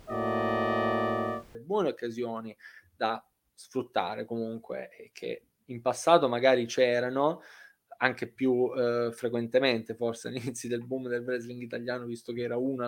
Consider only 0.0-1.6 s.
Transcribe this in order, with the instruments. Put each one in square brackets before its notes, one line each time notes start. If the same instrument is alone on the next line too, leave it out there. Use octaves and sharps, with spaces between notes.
[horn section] A2 A#3 F#4 D5 D#5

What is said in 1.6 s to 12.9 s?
buone occasioni da sfruttare comunque che in passato magari c'erano, anche più eh, frequentemente, forse all'inizio del boom del wrestling italiano, visto che era una